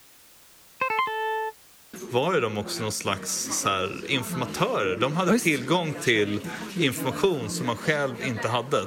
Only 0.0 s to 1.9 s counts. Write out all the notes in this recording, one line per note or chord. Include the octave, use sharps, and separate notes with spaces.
C5
A4
C6
A4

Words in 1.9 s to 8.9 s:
var ju de också någon slags så här informatörer. De hade Ja, tillgång till information som man själv inte hade.